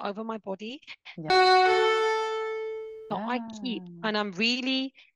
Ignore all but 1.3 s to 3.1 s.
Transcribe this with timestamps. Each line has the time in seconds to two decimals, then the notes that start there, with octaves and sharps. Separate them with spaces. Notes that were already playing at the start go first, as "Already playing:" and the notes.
Already playing: F#4
1.67 A4